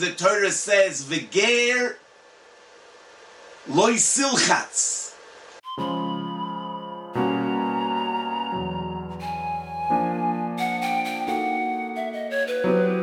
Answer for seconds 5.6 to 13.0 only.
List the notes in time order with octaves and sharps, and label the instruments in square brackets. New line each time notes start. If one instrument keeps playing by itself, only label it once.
[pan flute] C6
[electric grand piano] C#3 F3 G#3 [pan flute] B5
[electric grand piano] B2 G3 A#3 C#4 F#4 [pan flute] A#5
[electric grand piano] E2 B2 F#3
[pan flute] G#5
[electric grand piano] F3 A#3 D4
[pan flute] F#5
G5
G5
[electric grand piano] A#3 D#4 F#4 A4 [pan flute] F#5
[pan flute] E5
D#5
C#5
B4
[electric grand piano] F#3 B3 E4 G4 C5